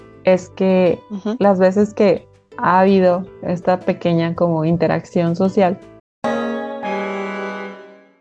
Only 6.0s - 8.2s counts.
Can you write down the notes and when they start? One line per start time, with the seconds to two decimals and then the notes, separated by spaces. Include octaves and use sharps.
6.24 A#3 C#4 G#4 D#5
6.83 B2 E3 G3 G#3 G#5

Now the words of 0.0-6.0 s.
es que las veces que ha habido esta pequeña como interacción social,